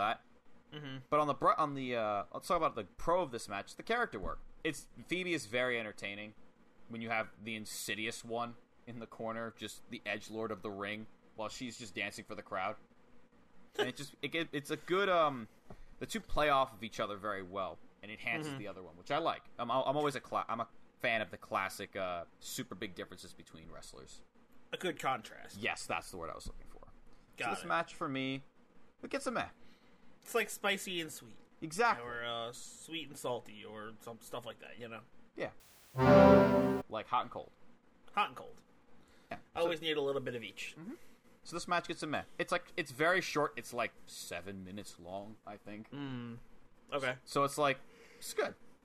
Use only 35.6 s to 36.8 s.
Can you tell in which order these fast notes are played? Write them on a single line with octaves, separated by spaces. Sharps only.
C3 E2 G3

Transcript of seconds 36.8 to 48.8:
like hot and cold. Hot and cold. yeah. I always need a little bit of each. so this match gets a meh. It's like it's very short. It's like seven minutes long i think. Okay. so it's like it's good.